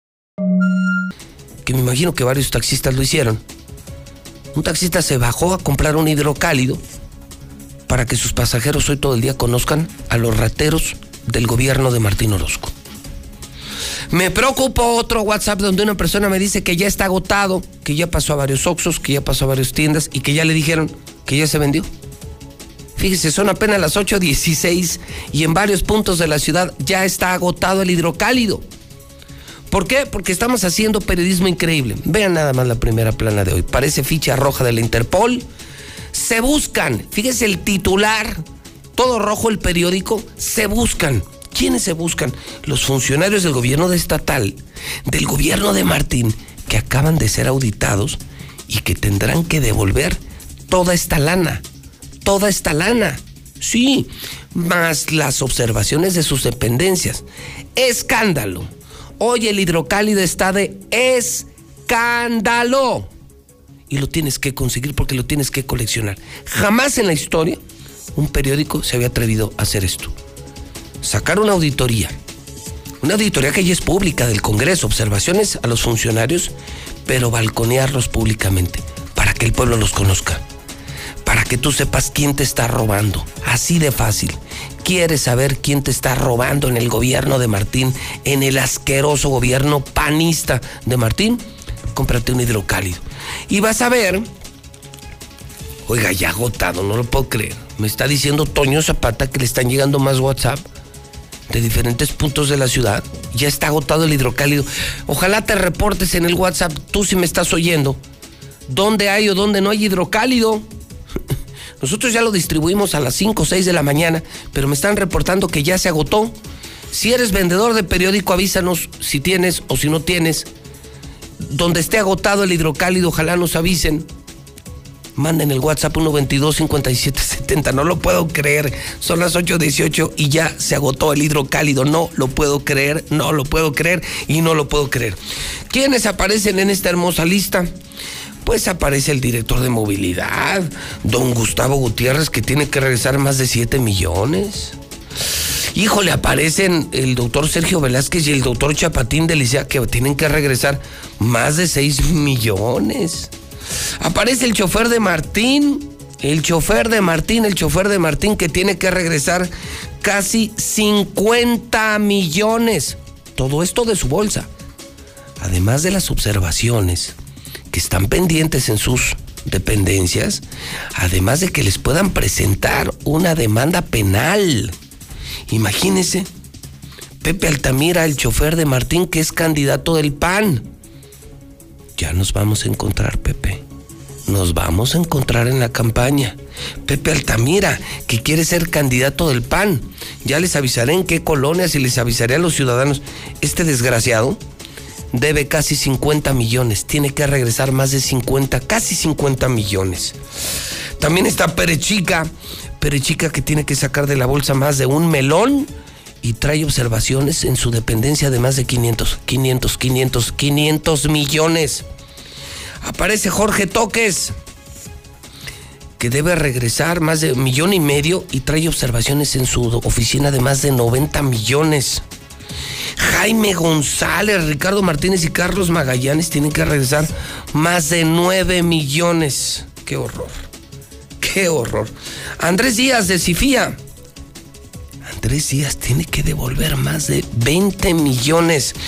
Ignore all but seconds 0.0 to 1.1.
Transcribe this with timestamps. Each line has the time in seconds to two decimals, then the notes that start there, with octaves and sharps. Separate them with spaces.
0.38 F#3
0.61 F6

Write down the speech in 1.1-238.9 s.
que me imagino que varios taxistas lo hicieron. Un taxista se bajó a comprar un hidrocálido para que sus pasajeros hoy todo el día conozcan a los rateros del gobierno de Martín Orozco. Me preocupó otro WhatsApp donde una persona me dice que ya está agotado, que ya pasó a varios Oxxos, que ya pasó a varias tiendas y que ya le dijeron que ya se vendió. Fíjese, son apenas las 8.16 y en varios puntos de la ciudad ya está agotado el hidrocálido. ¿Por qué? Porque estamos haciendo periodismo increíble. Vean nada más la primera plana de hoy. Parece ficha roja de la Interpol. Se buscan, fíjese el titular, todo rojo el periódico, se buscan. ¿Quiénes se buscan? Los funcionarios del gobierno estatal, del gobierno de Martín, que acaban de ser auditados y que tendrán que devolver toda esta lana. Toda esta lana. Sí, más las observaciones de sus dependencias. Escándalo. Hoy el hidrocálido está de escándalo. Y lo tienes que conseguir porque lo tienes que coleccionar. Jamás en la historia un periódico se había atrevido a hacer esto. Sacar una auditoría. Una auditoría que ya es pública del Congreso. Observaciones a los funcionarios, pero balconearlos públicamente para que el pueblo los conozca. Para que tú sepas quién te está robando. Así de fácil. ¿Quieres saber quién te está robando en el gobierno de Martín? En el asqueroso gobierno panista de Martín. Cómprate un hidrocálido. Y vas a ver. Oiga, ya agotado, no lo puedo creer. Me está diciendo Toño Zapata que le están llegando más WhatsApp de diferentes puntos de la ciudad. Ya está agotado el hidrocálido. Ojalá te reportes en el WhatsApp, tú si me estás oyendo, dónde hay o dónde no hay hidrocálido. Nosotros ya lo distribuimos a las 5 o 6 de la mañana, pero me están reportando que ya se agotó. Si eres vendedor de periódico, avísanos si tienes o si no tienes. Donde esté agotado el hidrocálido, ojalá nos avisen. Manden el WhatsApp 122 5770. No lo puedo creer. Son las 8.18 y ya se agotó el hidrocálido. No lo puedo creer, no lo puedo creer y no lo puedo creer. ¿Quiénes aparecen en esta hermosa lista? Pues aparece el director de movilidad, don Gustavo Gutiérrez, que tiene que regresar más de 7 millones. Híjole, aparecen el doctor Sergio Velázquez y el doctor Chapatín de Licea, que tienen que regresar más de 6 millones. Aparece el chofer de Martín, el chofer de Martín, el chofer de Martín que tiene que regresar casi 50 millones. Todo esto de su bolsa. Además de las observaciones que están pendientes en sus dependencias, además de que les puedan presentar una demanda penal. Imagínense, Pepe Altamira, el chofer de Martín, que es candidato del PAN. Ya nos vamos a encontrar, Pepe. Nos vamos a encontrar en la campaña. Pepe Altamira, que quiere ser candidato del PAN. Ya les avisaré en qué colonias y les avisaré a los ciudadanos. Este desgraciado debe casi 50 millones. Tiene que regresar más de 50, casi 50 millones. También está Perechica. Perechica que tiene que sacar de la bolsa más de un melón y trae observaciones en su dependencia de más de 500, 500, 500, 500 millones. Aparece Jorge Toques, que debe regresar más de un millón y medio y trae observaciones en su oficina de más de 90 millones. Jaime González, Ricardo Martínez y Carlos Magallanes tienen que regresar más de 9 millones. Qué horror. Qué horror. Andrés Díaz de Cifía. Andrés Díaz tiene que devolver más de 20 millones.